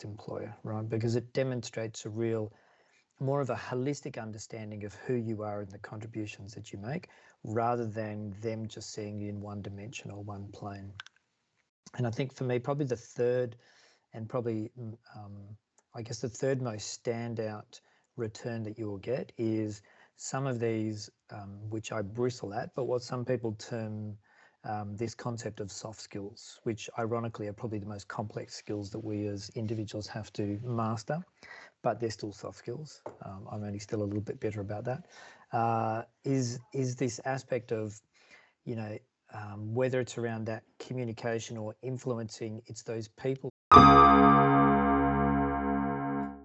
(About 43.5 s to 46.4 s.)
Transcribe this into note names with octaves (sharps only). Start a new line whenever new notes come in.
C#2 D6 D#6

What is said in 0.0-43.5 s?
employer, right? Because it demonstrates a real, more of a holistic understanding of who you are and the contributions that you make, rather than them just seeing you in one dimension or one plane. And I think for me, probably the third, and probably, um, I guess, the third most standout return that you will get is some of these, um, which I bristle at, but what some people term um, this concept of soft skills, which ironically are probably the most complex skills that we as individuals have to master, but they're still soft skills. Um, I'm only still a little bit better about that. Uh, is is this aspect of, you know, um, whether it's around that communication or influencing, it's those people